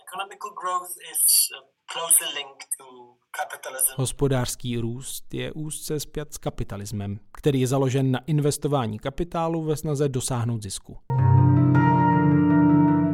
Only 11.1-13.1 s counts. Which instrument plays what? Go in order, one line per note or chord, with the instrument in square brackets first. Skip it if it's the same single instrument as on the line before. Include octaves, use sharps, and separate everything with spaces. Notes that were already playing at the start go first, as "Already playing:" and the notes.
Already playing: [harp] C3 A#3 [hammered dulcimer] A#4
[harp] G2
F3
E4
[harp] D3 [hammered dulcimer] A#4
[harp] F4
D3
D3
E3
E4
E3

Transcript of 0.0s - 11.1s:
Economical growth is uh, closely linked to Hospodářský růst je úzce spjat s kapitalismem, který je založen na investování kapitálu ve snaze dosáhnout zisku.